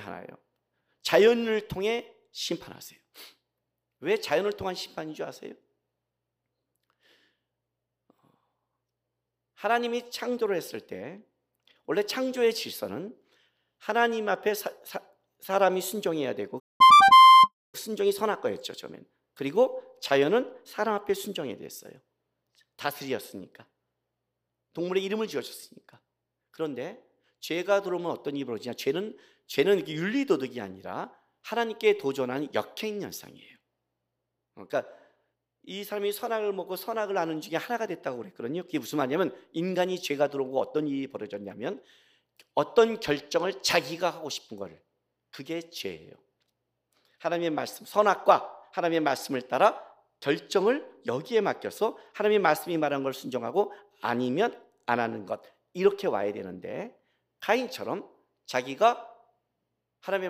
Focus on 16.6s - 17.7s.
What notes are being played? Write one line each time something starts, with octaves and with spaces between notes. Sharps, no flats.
C6
D6
G5
C6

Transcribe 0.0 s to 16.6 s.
하나예요. 자연을 통해 심판하세요. 왜 자연을 통한 심판인 줄 아세요? 하나님이 창조를 했을 때 원래 창조의 질서는 하나님 앞에 사, 사 람이 순종해야 되고